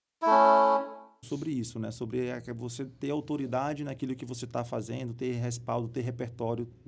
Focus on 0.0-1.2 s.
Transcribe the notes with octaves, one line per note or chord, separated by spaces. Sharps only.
A3 C#4 E4